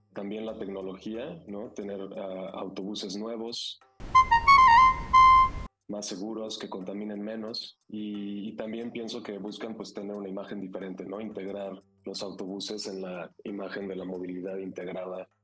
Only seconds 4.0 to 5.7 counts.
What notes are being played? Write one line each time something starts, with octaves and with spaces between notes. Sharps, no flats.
C6
A#5
C#6
C6
A#5
C6
C6